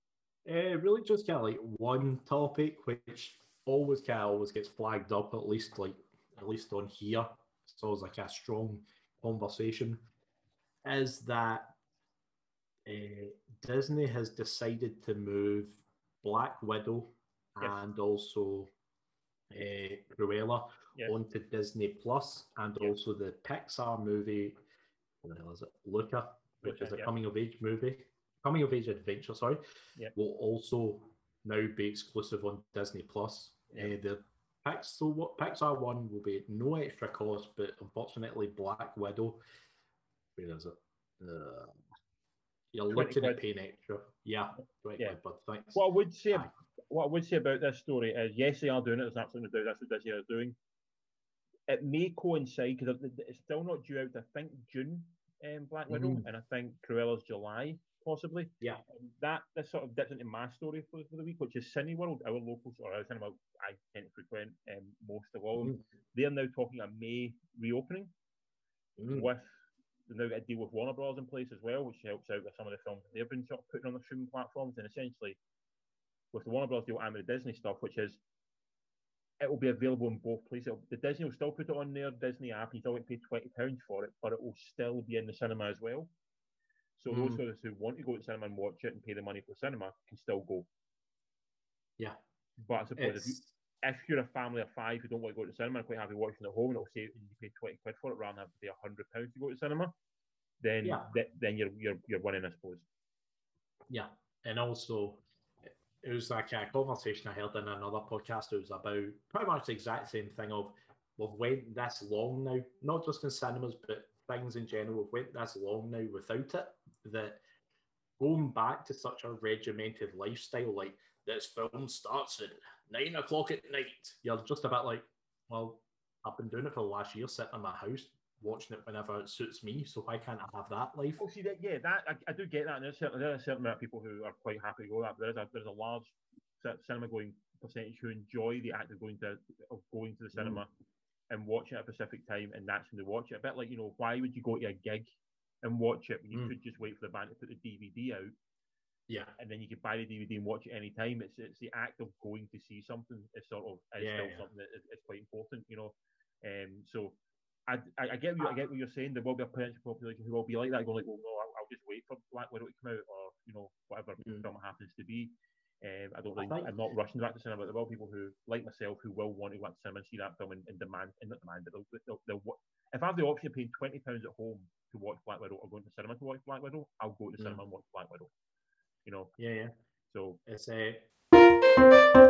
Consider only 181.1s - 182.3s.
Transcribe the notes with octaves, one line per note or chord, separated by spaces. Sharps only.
F4 A#4
C5
C4
D5
C4